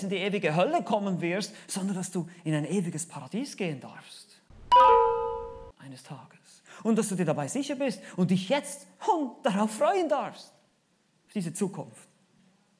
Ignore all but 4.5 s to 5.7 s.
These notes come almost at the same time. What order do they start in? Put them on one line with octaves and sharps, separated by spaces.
B5 C5 D#6 A5 A#4